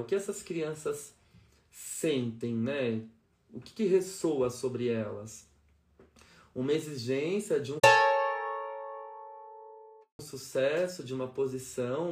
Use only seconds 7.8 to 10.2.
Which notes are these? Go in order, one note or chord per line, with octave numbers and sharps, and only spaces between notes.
A4 A#4 C#5 G#5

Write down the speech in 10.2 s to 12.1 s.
sucesso, de uma posição,